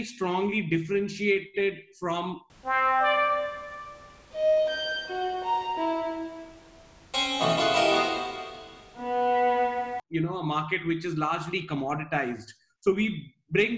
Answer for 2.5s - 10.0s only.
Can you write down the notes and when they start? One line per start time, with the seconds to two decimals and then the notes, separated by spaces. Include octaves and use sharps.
2.65 C4
3.01 D5
4.33 D#5
4.69 G6
5.07 F#4
5.44 A#5
5.77 E4
7.14 C4 C#4 G#5 C#6
7.40 B2 E3 A3 C#4
7.57 E4 F4 G#4 A4 B4
7.74 E4 G4 A4 A#4 D#5
7.91 B3 F#4 C5
8.98 B3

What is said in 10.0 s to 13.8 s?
you know a market which is largely commoditized. So we bring